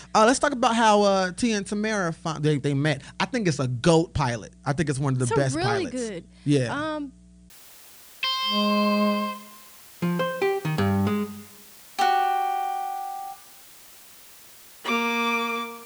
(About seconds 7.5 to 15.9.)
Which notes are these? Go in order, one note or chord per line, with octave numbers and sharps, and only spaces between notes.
C5
G#3
F3
C5
G4
D#3
G2
G#3
F#4 G4
A#3 D6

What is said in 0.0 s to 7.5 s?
Uh, let's talk about how uh, T and Tamara found, they, they met. I think it's a goat pilot. I think it's one of the It's best really pilots. good. Yeah. Um,